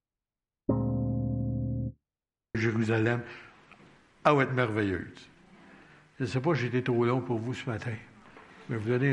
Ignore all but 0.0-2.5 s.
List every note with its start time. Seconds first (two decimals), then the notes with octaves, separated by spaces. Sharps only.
0.69 D2 A#2 G#3 C4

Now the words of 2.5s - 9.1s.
Jérusalem. Elle va être merveilleuse. Je ne sais pas j'ai été trop long pour vous ce matin. Mais vous donner